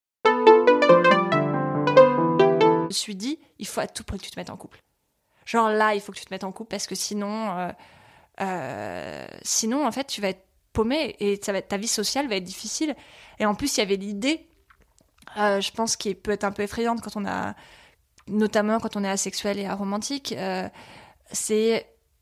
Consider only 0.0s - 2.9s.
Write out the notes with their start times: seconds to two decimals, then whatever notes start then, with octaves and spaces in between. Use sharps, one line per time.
0.25 B3 A4
0.47 F4 A4
0.67 D4 B4
0.82 D5
0.89 F3 C5
1.04 C5
1.10 G3 D5
1.32 D3 E5
1.54 C4
1.75 D3
1.87 B4
1.96 B3 C5
2.18 E3
2.39 E4 G4
2.61 E3 A4